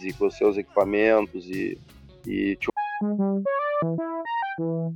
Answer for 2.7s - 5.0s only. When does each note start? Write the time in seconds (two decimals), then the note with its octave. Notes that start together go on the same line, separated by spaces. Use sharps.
2.77 G#5
3.01 G#3
3.18 G3
3.45 C#5
3.59 D5
3.82 E3
3.98 E4
4.25 A#5
4.42 G5
4.58 E3